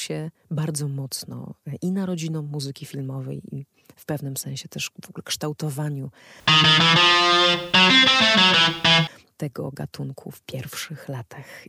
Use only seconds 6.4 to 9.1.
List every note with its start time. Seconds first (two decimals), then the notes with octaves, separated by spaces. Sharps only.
6.48 D#3
6.65 D#3
6.81 E3
6.96 F3
7.75 F#3
7.90 C4
8.07 C4
8.21 A3
8.38 F#3
8.54 E3
8.85 E3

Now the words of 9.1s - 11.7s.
tego gatunku w pierwszych latach